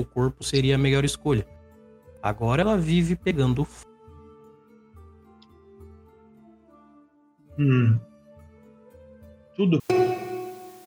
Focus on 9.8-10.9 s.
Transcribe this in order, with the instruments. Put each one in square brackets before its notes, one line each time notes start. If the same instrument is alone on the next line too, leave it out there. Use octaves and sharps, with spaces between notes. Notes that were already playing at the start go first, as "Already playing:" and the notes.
[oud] F#4